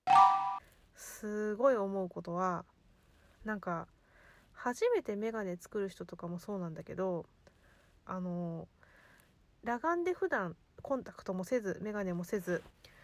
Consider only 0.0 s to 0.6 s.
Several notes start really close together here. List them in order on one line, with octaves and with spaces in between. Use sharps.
F#5 G5 A#5 D6 B5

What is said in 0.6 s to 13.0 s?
すごい思うことはなんか初めてメガネ作る人とかもそうなんだけどあの裸眼で普段コンタクトもせずメガネもせず